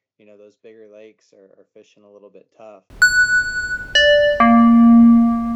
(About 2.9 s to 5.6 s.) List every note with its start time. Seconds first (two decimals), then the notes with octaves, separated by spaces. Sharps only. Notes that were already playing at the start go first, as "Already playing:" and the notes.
3.02 F#6
3.95 D5
4.40 A#3